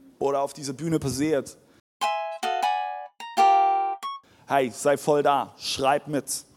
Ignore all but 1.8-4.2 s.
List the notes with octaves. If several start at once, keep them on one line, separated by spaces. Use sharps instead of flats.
E5 G#5 C6
F#4 A4 D#5 F5
D5 F#5 G#5 B5
A#5
F4 G4 A#4 F5
C#6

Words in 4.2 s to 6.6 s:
Hey, sei voll da, schreib mit,